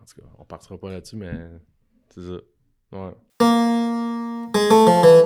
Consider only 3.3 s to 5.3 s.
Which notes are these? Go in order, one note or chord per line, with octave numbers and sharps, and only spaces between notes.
A#3
G#3
A3
F3
E3